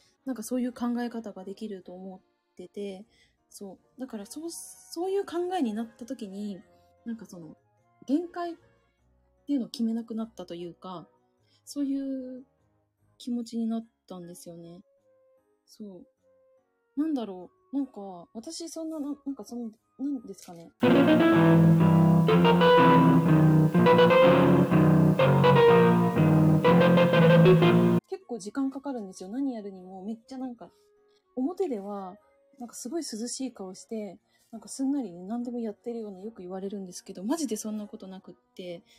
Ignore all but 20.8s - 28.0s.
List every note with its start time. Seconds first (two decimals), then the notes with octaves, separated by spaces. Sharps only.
20.83 A#2 B3
20.87 F3 C4
20.95 C#4
21.08 D#4
21.20 E4
21.32 G#2 E3
21.80 G2 E3
22.28 F2 C#3 F3 A4
22.45 A#4
22.61 B4
22.77 F2 C3 E3
23.26 F#2 D#3
23.74 A#2 F3
23.86 B4
23.98 B4
24.10 C5
24.22 F#2 C#3 F3
24.71 F#2 D#3
25.19 F#2 C#3 C5
25.44 B4
25.56 A#4
25.68 A#2 F3
26.16 G2 D#3
26.65 F2 C3 F3 B4
26.81 C5
26.97 C5
27.13 A2 E3 C5
27.21 B4
27.30 C5
27.45 F#4
27.62 A#2 F3 F4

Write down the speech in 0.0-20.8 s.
なんかそういう考え方ができると思ってて、そう。だからそう、そういう考えになった時に、なんかその、限界っていうのを決めなくなったというか、そういう気持ちになったんですよね。そう。なんだろう。なんか、私そんな、ななんかその、なんですかね。